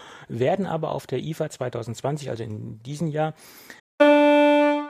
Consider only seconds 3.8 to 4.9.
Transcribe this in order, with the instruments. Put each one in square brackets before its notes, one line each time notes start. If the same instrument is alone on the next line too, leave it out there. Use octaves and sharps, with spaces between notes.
[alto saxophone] D4